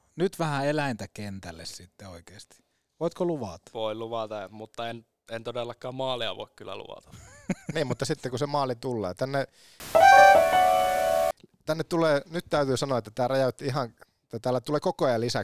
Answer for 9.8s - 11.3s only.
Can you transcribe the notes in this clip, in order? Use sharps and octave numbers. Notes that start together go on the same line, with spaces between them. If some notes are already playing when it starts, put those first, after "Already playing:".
E5
F#5 G5
C#5
D5
E5
F#5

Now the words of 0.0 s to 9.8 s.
Nyt vähän eläintä kentälle sitten oikeasti. Voitko luvata? Voi luvata, mutta en, en todellakaan maalia voi kyllä luvata. niin, mutta sitten kun se maali tulee, tänne,